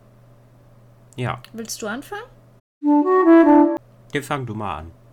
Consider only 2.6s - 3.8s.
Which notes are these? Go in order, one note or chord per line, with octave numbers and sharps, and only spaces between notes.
D4
F#4
E4
D4